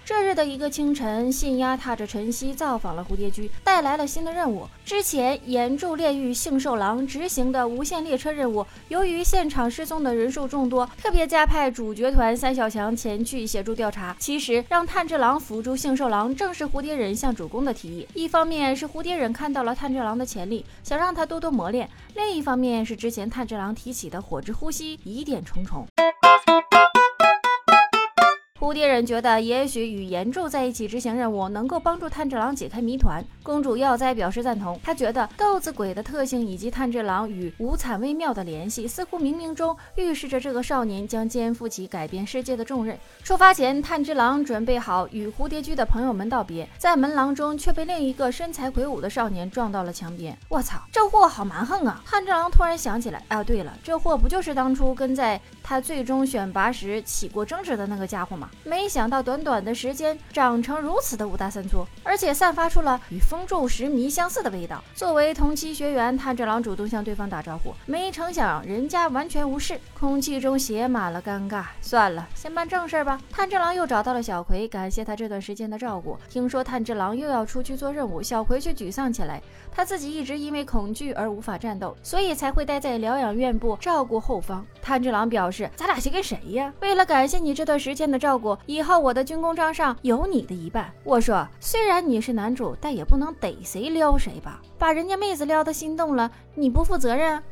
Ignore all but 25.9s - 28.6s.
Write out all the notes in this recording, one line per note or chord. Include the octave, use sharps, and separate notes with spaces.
E4
G#4 C5 F5
E4
G#4 C5 F5
B4
E5 G#5
B4
E5 G#5
A4
D5 F5